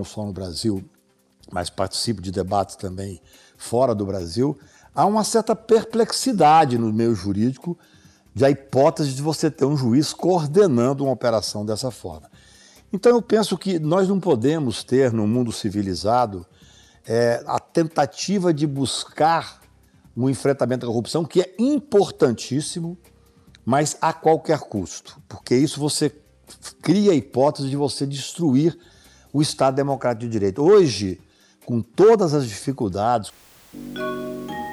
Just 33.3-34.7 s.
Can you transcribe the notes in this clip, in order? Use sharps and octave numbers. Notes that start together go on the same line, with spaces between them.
G1
F#4 D#5 C#6
D#2 G#5 A#6